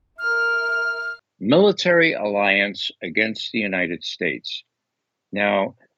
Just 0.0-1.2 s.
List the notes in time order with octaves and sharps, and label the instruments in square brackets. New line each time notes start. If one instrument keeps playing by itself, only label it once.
[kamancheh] A#4 E5 [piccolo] F6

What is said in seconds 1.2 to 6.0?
military alliance against the United States. Now,